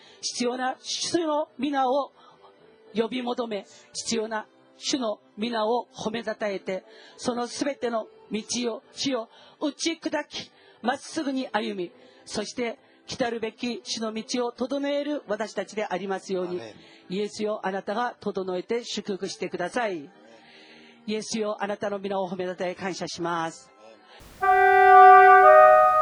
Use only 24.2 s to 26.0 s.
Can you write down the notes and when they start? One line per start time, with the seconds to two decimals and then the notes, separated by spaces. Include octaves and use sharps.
24.43 G4 F#5
25.43 D#5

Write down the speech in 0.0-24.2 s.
必要な主の皆を呼び求め、必要な主の皆を褒めたたえて、その全ての道を、主を打ち砕き、まっすぐに歩み、そして来るべき主の道を整える私たちでありますように、イエスよ、あなたが整えて祝福してください。イエスよ、あなたの皆を褒めたたえ感謝します。